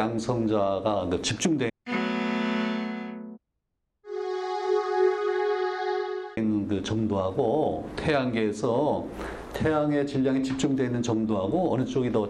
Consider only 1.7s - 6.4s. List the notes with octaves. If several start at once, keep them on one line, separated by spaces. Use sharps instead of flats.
F#3 A3 B3
F#4 G#4